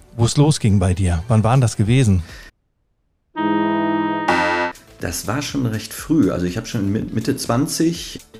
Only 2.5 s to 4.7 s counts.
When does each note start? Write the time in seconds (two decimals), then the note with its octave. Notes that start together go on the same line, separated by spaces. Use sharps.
3.37 G#2 E3 D#4 E4
4.28 F2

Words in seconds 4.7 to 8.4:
Das war schon recht früh. Also ich habe schon Mitte 20